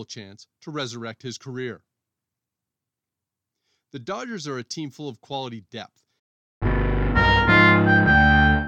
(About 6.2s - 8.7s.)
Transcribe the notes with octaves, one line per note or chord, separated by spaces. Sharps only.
G1 B2
B1 G2 B2 A#4
G#2 F3 F4
G5
D2 G5